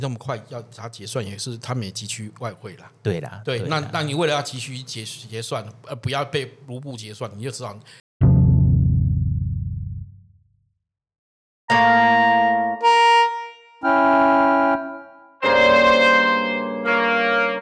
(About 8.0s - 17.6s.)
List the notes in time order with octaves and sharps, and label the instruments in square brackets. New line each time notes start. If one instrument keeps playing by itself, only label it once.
[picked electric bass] G1 D#2 C3 F3
[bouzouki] A2 A#3 F5 [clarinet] A#5
[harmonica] A#4
[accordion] C#4 E4 G5 F6
[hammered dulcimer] G2 C#3 A#3 [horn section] C5
[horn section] A#3 [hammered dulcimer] A#4 C#5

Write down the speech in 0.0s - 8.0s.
这么快要他结算，也是他们也急需外汇啦。对啦，对，那那你为了要急需结结算，呃，不要被卢布结算，你就只好